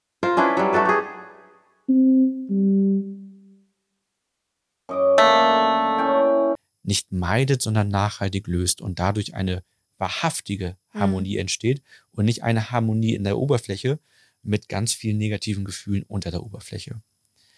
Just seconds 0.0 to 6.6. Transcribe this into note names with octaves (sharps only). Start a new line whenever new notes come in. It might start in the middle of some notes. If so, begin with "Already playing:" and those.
F4 A#4 C5
C#4 D4 E4 B4
F#3 G3
A3 F#4 A4 B4
G4 G#4
C4
G3
F#2 D#5 D6
D3 D#3 A3 A#3
C#4 E4 G5